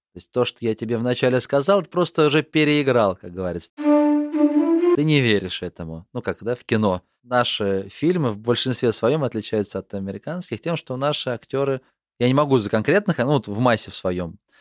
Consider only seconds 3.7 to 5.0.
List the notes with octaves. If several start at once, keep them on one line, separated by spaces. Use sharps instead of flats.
D4
E4
D4
D4
E4
F4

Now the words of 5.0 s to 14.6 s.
Ты не веришь этому. Ну, как, да, в кино. Наши фильмы в большинстве своем отличаются от американских тем, что наши актеры, я не могу за конкретных, ну, вот в массе в своем,